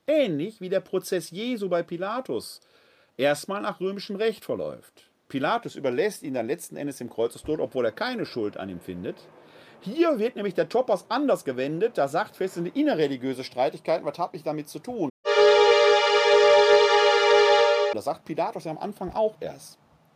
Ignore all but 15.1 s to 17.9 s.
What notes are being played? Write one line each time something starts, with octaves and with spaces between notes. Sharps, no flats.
G#4 A#4 D5